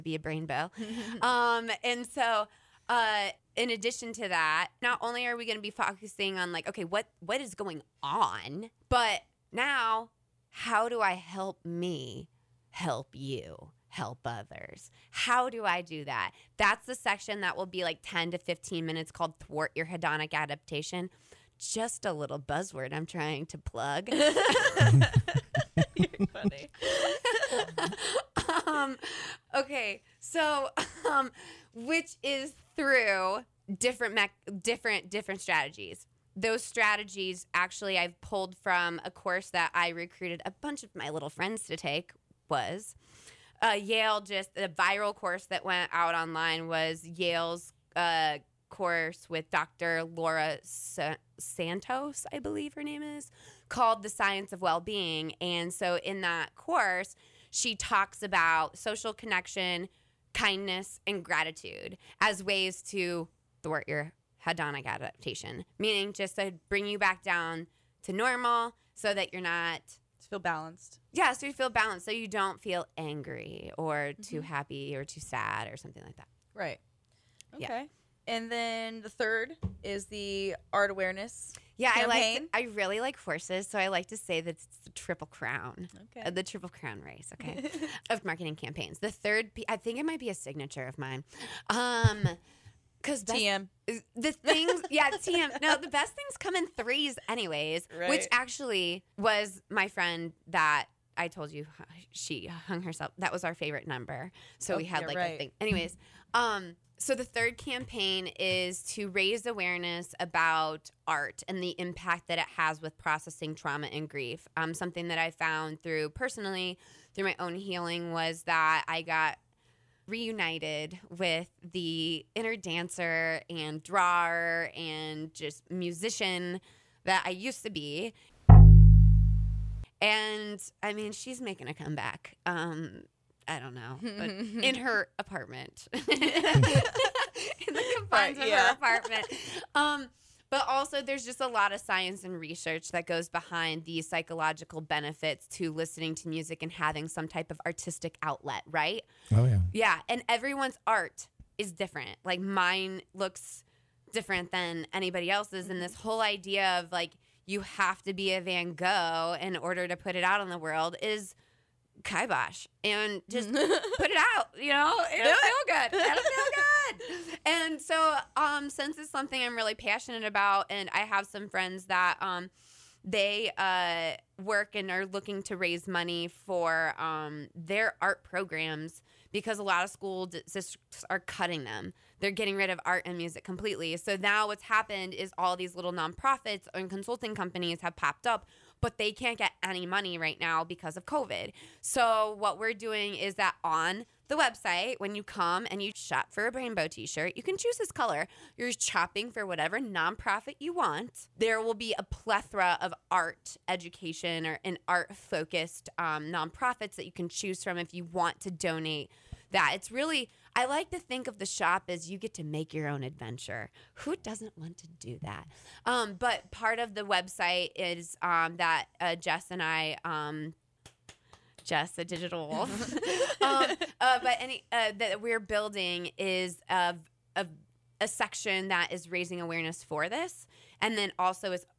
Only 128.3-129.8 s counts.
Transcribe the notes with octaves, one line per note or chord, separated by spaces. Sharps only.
G#1